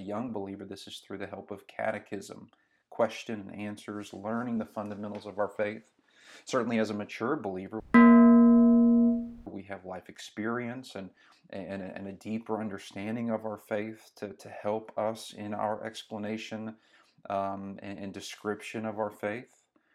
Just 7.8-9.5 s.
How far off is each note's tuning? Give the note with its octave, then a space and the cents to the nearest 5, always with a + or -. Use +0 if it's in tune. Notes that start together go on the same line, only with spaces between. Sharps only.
A#3 +20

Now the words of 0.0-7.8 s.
a young believer, this is through the help of catechism, question and answers, learning the fundamentals of our faith. Certainly, as a mature believer,